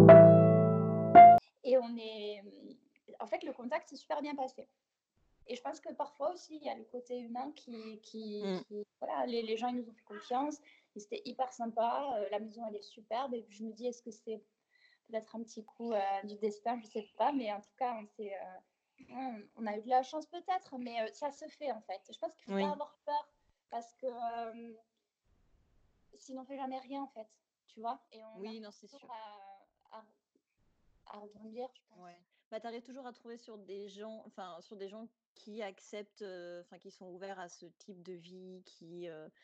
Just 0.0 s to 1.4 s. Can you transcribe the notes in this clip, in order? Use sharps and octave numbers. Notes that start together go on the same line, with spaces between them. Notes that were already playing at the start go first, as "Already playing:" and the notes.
Already playing: A2 E3 G3
E5
F5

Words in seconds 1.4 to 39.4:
Et on est, en fait, le contact s'est super bien passé. Et je pense que parfois aussi, il y a le côté humain qui, qui, mm. voilà, les, les, gens ils nous ont fait confiance. C'était hyper sympa. Euh, la maison, elle est superbe. Et puis je me dis, est-ce que c'est peut-être un petit coup euh, du destin, je sais pas. Mais en tout cas, on s'est on a eu de la chance peut-être, mais euh, ça se fait en fait. Je pense qu'il ne faut pas avoir peur parce que euh, sinon on ne fait jamais rien en fait, tu vois. Et on oui, non, c'est sûr. À, à, rebondir, je pense. Ouais. Bah, tu arrives toujours à trouver sur des gens, enfin sur des gens qui acceptent, euh, enfin qui sont ouverts à ce type de vie, qui